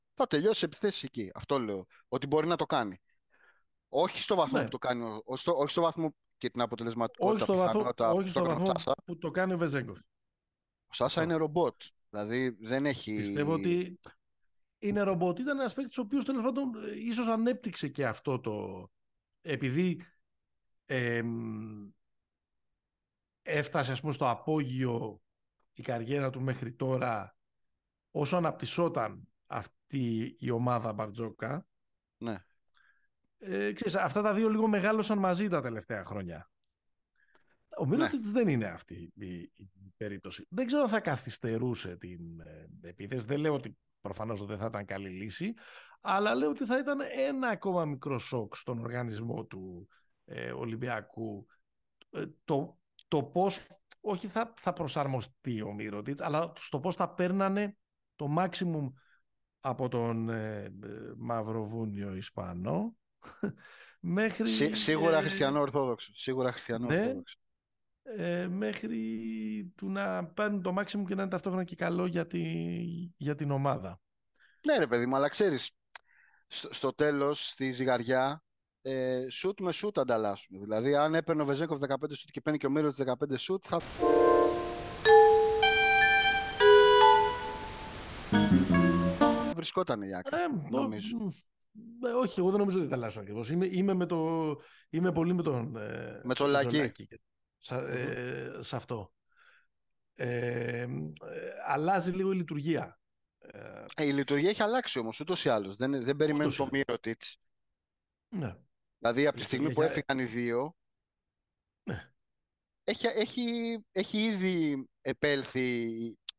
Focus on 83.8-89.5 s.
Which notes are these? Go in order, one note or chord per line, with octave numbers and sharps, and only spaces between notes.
D4 D#4 F4 A4 A#4 C5
A4 G#5
G5
A6
G#4 B4
A5
G#2 D#3 A#3 D#4 F#5 G#6
F#2 C3
F2 E4 C#5
A#3 D4